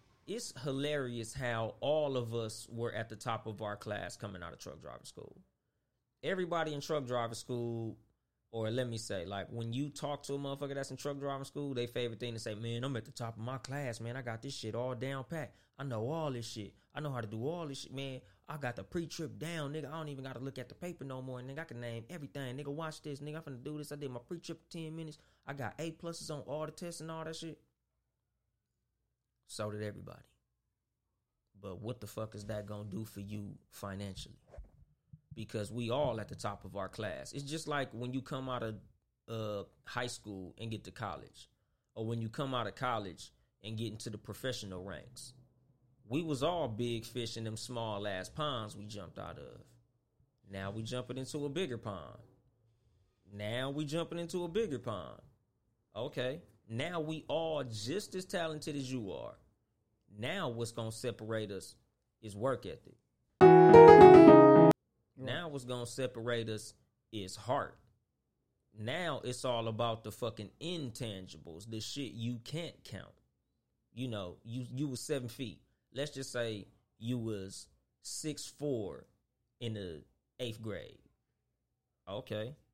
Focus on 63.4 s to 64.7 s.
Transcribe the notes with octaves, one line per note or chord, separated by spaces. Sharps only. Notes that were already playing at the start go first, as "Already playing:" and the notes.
E3 F#4
E3 A#4
G#4
C#3 F#4
E4
C#3 D#4
E3